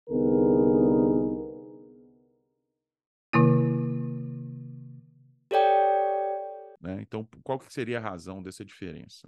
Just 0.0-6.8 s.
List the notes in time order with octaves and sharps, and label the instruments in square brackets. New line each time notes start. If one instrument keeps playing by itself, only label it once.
[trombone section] C2 D3 B3 D#4 G#4 A#4
[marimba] C3 D#3 A#3 E4
[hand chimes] G4 A4 C#5 D5 G5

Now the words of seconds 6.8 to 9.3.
Né? Então, qual que seria a razão dessa diferença?